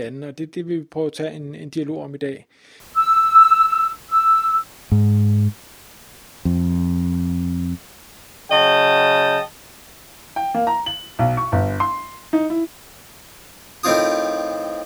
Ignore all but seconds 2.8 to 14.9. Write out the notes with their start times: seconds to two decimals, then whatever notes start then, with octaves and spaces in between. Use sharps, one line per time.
2.96 E6
4.09 E6
4.92 G#2
6.45 F2
8.51 C#3 F#3 D#5 G5 A5
10.36 G5
10.55 A#3
10.67 A#5
10.86 F#7
11.19 B1
11.37 C#6
11.52 G1
11.80 C6
12.33 D#4
12.50 E4
13.83 A2 D#3 C4 F4 D#6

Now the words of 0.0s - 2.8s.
andet, og det, det vil vi prøve at tage en, en dialog om i dag.